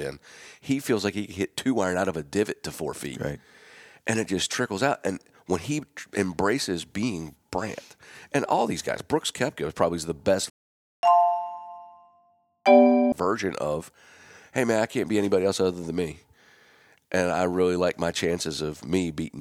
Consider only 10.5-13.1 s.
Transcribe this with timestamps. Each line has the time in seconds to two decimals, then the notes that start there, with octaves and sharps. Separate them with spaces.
11.03 F5 A5 C6
12.66 B3 G4 D5 F#5 G5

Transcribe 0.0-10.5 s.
in, he feels like he can hit two iron out of a divot to four feet. Right. And it just trickles out. And when he embraces being Brandt, and all these guys, Brooks Koepka is probably the best